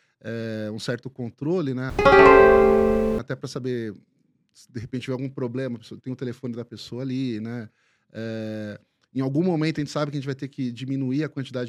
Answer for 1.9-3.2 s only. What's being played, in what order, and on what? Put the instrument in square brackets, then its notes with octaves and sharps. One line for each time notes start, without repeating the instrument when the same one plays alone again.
[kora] G#4
C#4
G4
A3
C5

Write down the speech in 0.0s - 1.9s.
é, um certo controle, né?